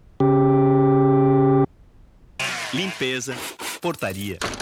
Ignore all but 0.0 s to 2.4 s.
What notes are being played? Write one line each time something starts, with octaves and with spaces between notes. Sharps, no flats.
C#3 G4